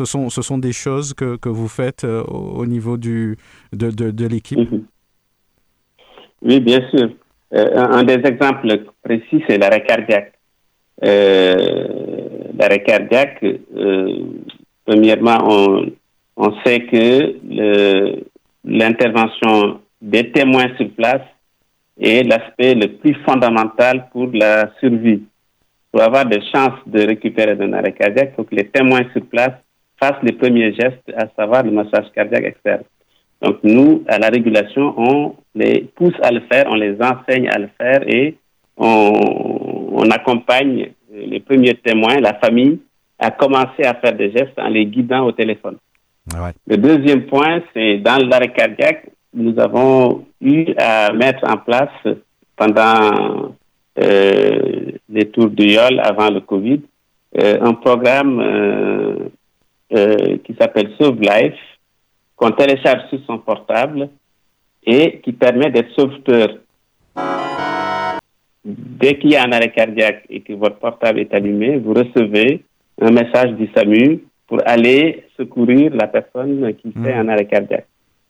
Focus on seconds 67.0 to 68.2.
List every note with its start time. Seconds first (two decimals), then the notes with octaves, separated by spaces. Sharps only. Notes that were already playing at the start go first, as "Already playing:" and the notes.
67.17 D3 F#3 B3 C#4 E4
67.37 C#3 F4 B5
67.57 G2 D3 E4 A#4 F#5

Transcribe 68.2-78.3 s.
Dès qu'il y a un arrêt cardiaque et que votre portable est allumé, vous recevez un message du SAMU pour aller secourir la personne qui fait hmm. un arrêt cardiaque.